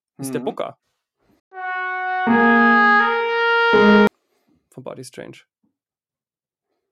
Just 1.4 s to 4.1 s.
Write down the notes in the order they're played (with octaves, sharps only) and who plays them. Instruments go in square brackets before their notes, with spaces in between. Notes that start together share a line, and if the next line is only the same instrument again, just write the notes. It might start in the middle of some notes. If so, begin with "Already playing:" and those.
[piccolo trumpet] F#4
[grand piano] A#3 [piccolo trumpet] G#4
[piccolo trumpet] A#4
[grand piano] G#3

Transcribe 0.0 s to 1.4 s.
ist der Mhm. Booker